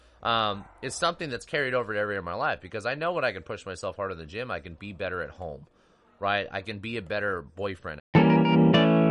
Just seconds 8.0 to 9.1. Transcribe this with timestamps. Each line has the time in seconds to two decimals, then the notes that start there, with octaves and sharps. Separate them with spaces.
8.15 E3 G3 A#3 C#4 A4
8.30 A#4
8.45 A#4
8.74 E3 A3 C#4 D5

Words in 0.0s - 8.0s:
Um, is something that's carried over to every area of my life because I know when I can push myself harder in the gym, I can be better at home right? I can be a better boyfriend.